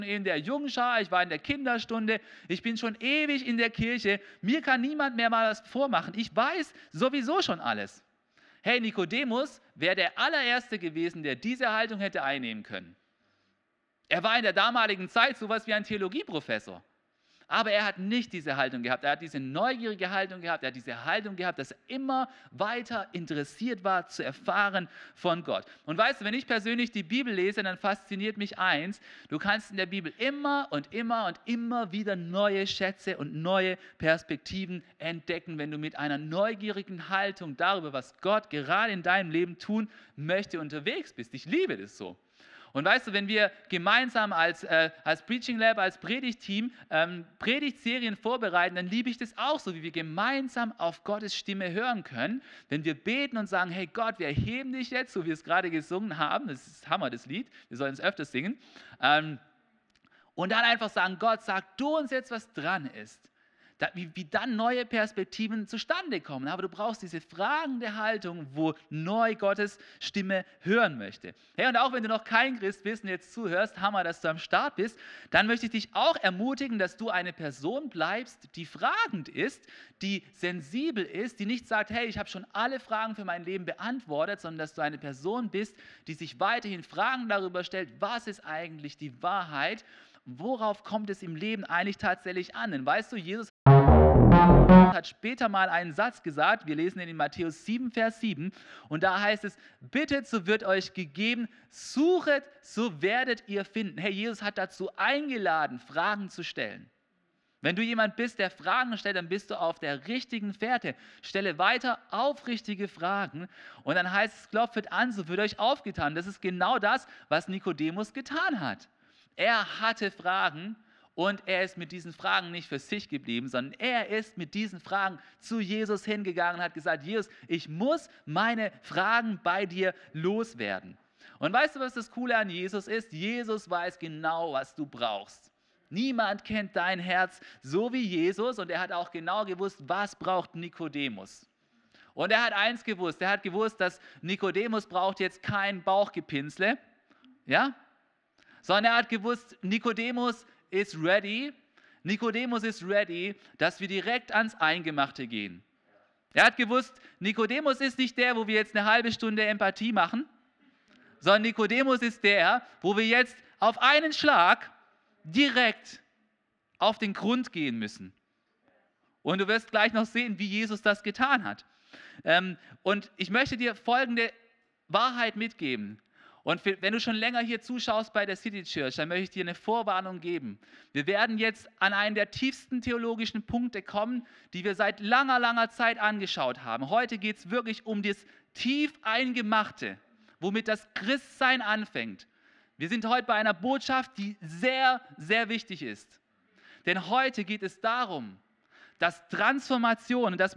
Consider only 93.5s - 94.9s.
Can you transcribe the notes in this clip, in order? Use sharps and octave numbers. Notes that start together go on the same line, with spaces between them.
C#3
D#2
E1
F3
F#1
F#3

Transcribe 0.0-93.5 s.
in der Jungschar, ich war in der Kinderstunde. Ich bin schon ewig in der Kirche. Mir kann niemand mehr mal was vormachen. Ich weiß sowieso schon alles. Hey, Nikodemus wäre der allererste gewesen, der diese Haltung hätte einnehmen können. Er war in der damaligen Zeit sowas wie ein Theologieprofessor. Aber er hat nicht diese Haltung gehabt. Er hat diese neugierige Haltung gehabt. Er hat diese Haltung gehabt, dass er immer weiter interessiert war zu erfahren von Gott. Und weißt du, wenn ich persönlich die Bibel lese, dann fasziniert mich eins. Du kannst in der Bibel immer und immer und immer wieder neue Schätze und neue Perspektiven entdecken, wenn du mit einer neugierigen Haltung darüber, was Gott gerade in deinem Leben tun möchte, unterwegs bist. Ich liebe das so. Und weißt du, wenn wir gemeinsam als, äh, als Preaching Lab, als Predigtteam ähm, Predigtserien vorbereiten, dann liebe ich das auch so, wie wir gemeinsam auf Gottes Stimme hören können. Wenn wir beten und sagen, hey Gott, wir erheben dich jetzt, so wie wir es gerade gesungen haben, das ist Hammer, das Lied, wir sollen es öfters singen. Ähm, und dann einfach sagen, Gott, sag du uns jetzt, was dran ist wie, wie dann neue Perspektiven zustande kommen. Aber du brauchst diese fragende Haltung, wo neu Gottes Stimme hören möchte. Hey, und auch wenn du noch kein Christ bist und jetzt zuhörst, Hammer, dass du am Start bist, dann möchte ich dich auch ermutigen, dass du eine Person bleibst, die fragend ist, die sensibel ist, die nicht sagt, hey, ich habe schon alle Fragen für mein Leben beantwortet, sondern dass du eine Person bist, die sich weiterhin Fragen darüber stellt, was ist eigentlich die Wahrheit worauf kommt es im Leben eigentlich tatsächlich an? Denn weißt du, Jesus